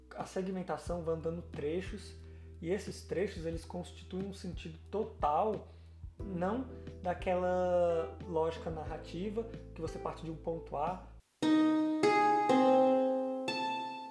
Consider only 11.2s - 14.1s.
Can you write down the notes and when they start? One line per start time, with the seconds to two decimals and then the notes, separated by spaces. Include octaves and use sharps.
11.43 D#4
12.03 G#4
12.49 C4
13.48 A5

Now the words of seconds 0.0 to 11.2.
a segmentação vai dando trechos e esses trechos eles constituem um sentido total, não daquela lógica narrativa que você parte de um ponto A